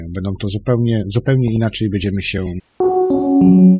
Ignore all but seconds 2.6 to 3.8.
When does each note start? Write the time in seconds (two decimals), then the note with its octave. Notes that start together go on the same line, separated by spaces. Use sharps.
2.80 F#4
3.10 C#4
3.41 F#3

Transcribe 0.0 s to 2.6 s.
Będą to zupełnie, zupełnie inaczej będziemy się